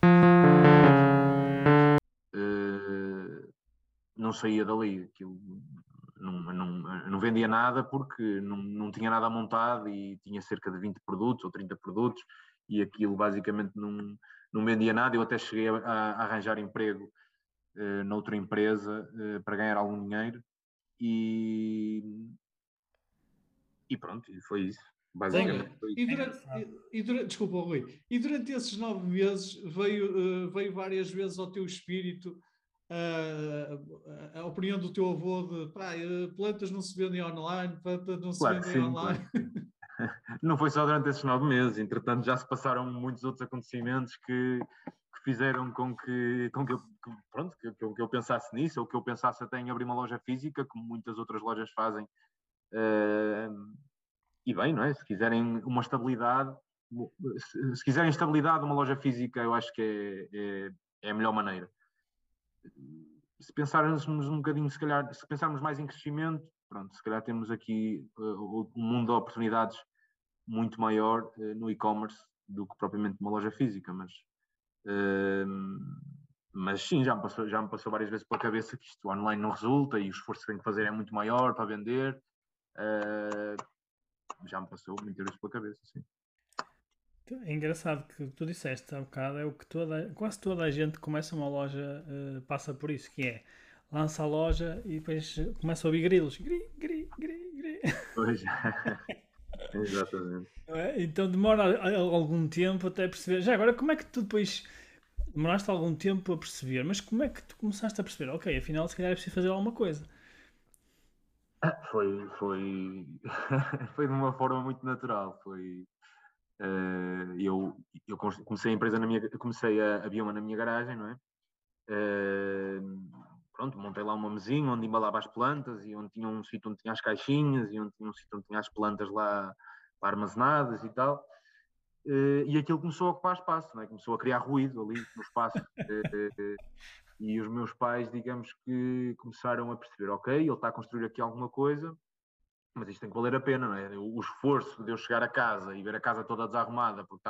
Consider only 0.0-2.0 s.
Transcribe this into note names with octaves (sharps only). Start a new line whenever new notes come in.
F3
F3
D3
D3
C#3
D3